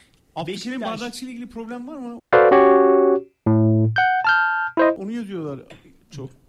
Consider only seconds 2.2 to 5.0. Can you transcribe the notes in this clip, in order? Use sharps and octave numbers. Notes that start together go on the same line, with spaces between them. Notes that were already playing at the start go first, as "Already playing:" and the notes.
F#4 A4 B4 C5 D5 F5
C#4 F#4 G4 C#5
A2
F#5 G6
A5 F6 G6
E4 C5 D#5